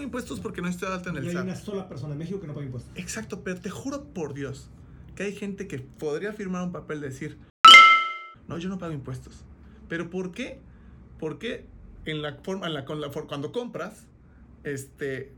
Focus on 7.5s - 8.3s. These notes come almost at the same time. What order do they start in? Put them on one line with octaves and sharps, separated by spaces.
E6 F#7 G7 C7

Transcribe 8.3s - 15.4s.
no, yo no pago impuestos. ¿Pero por qué? Porque en la forma, en la, con la cuando compras, este,